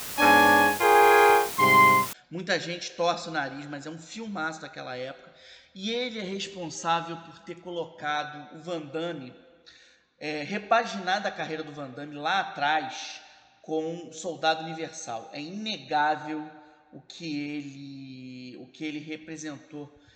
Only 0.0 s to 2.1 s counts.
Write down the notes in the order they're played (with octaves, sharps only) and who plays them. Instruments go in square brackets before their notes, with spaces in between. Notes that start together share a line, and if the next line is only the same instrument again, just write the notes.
[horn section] G#2 B3 D4 C#5 G#5
F4 G#4 A#4 C#5 G5 G#5
G#2 C3 G3 C6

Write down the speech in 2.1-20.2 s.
Muita gente torce o nariz, mas é um filmaço daquela época. E ele é responsável por ter colocado o Van Damme, é, repaginado a carreira do Van Damme lá atrás com Soldado Universal. É inegável o que ele, o que ele representou